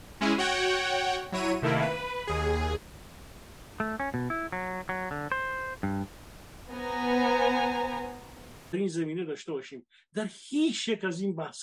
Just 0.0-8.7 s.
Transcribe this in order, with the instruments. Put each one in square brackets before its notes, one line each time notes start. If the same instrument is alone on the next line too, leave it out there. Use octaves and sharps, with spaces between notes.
[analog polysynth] G#3 C#4 E4 G#4
F#4 C#5 F#5 G5
F#3 E4 C#5 D#7
C3 D#3 A3 A#3 E4
B4
D#2 G#4
[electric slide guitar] A3
C#4
B2
E4
F#3
F#3
D3
C5
G2
[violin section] B3 C5 G#5 A#5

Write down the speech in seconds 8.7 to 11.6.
این زمینه داشته باشیم. در هیچ یک از این بحث